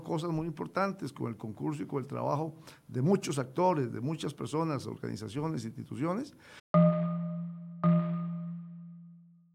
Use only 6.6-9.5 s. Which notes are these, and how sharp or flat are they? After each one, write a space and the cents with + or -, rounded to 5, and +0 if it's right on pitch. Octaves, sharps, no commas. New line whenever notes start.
F3 -45
F3 -45